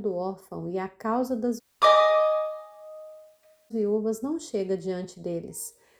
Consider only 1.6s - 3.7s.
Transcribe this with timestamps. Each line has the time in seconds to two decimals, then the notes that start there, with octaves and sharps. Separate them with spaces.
1.82 D#5 G#5 D6 D#6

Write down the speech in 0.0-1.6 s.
do órfão e a causa das